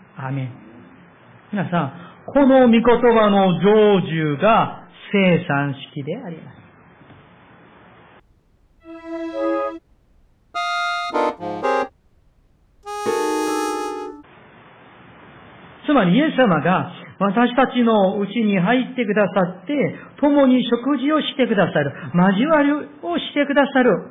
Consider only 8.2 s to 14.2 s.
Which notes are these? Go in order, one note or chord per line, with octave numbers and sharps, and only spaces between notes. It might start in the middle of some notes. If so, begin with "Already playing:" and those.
E4 E5
G#4 C#5
F5 D#6 F6
B3 D4 D#4 F4 A4 A#4
G#2 F3
C4 G4 G#4 A#4 C5 C#5
G#4
D#4 F#4 A4 A#4 G#5 A5
D4 A5 E6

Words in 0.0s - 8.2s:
アメン。皆さん、この御言葉の成就が生産式であります。